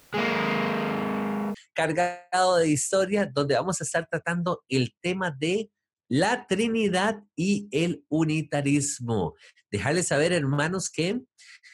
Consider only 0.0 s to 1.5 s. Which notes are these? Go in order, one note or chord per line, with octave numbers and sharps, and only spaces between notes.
G#3 A#3